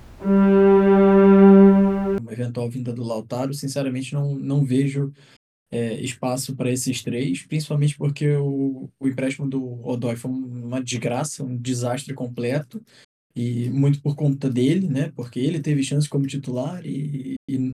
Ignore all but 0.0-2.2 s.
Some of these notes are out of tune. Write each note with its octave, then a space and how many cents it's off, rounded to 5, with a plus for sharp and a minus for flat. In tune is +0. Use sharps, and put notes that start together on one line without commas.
G3 +0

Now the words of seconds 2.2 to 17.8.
uma eventual vinda do Lautaro, sinceramente não, não vejo é, espaço para esses três, principalmente porque o, o empréstimo do Odoi foi uma desgraça, um desastre completo, e muito por conta dele, né? Porque ele teve chance como titular e, e,